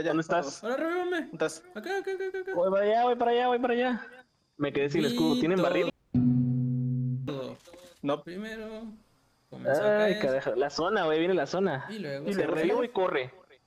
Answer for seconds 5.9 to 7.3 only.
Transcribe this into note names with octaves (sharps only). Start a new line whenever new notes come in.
C3 B3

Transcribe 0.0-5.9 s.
ya. ¿Dónde estás? Ahora revívame. ¿Dónde estás? Acá, acá, acá, acá. Voy para allá, voy para allá, voy para allá. Me quedé sin Vi escudo. ¿Tienen barril?